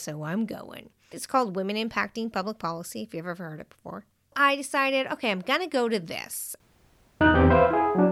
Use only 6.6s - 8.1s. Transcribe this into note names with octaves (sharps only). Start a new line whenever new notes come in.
E2 D#4 F#6
E2 C4 G4 G6
B4 C5 E5 F5
E4 G#4
F#3 D4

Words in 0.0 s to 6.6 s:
So I'm going. It's called Women Impacting Public Policy, if you've ever heard it before. I decided, okay, I'm going to go to this.